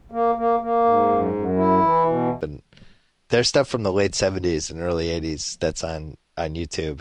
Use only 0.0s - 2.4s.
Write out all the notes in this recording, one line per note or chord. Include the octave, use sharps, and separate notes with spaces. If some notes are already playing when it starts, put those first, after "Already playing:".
A#3
A#3
A#3
G#2
F#2
F#2
E4
E3
B2